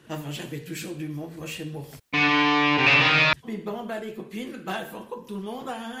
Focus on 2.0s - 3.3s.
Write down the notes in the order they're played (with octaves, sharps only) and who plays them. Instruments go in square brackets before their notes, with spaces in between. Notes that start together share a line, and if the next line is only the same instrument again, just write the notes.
[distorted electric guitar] D3
C3
C#3
D3
D#3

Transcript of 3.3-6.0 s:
Mais bon, bah, les copines, bah, elles font comme tout le monde, hein.